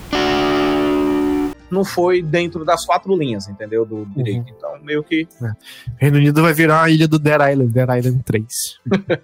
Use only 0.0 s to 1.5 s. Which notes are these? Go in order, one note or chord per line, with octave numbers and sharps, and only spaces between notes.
D4 F#4